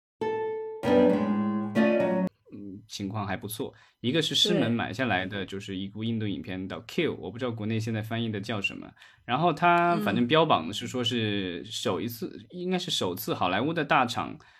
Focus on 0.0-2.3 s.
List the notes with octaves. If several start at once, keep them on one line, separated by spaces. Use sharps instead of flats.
A4
F#2 G3 B3 D4
A2 G#3
A3 C#4 F4 D5 D#5
F#3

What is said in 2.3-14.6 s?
嗯，情况还不错。一个是师门买下来的，就是一部印度影片叫《Kill》，我不知道国内现在翻译的叫什么。然后它反正标榜的是说是首一次，应该是首次好莱坞的大厂